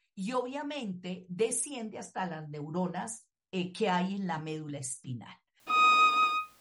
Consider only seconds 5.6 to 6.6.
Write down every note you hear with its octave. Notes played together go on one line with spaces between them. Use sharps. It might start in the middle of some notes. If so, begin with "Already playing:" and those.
D#6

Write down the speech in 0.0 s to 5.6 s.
y obviamente desciende hasta las neuronas eh, que hay en la médula espinal.